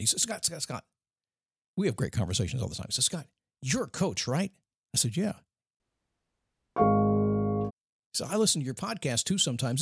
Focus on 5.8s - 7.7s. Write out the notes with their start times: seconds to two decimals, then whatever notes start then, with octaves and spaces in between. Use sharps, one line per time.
6.76 G#1 G#3 F5 C#6